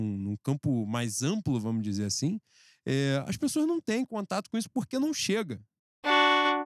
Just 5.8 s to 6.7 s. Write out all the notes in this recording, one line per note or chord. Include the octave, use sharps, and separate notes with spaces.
D4 F#4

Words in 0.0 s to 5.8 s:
campo mais amplo, vamos dizer assim, é, as pessoas não têm contato com isso porque não chega.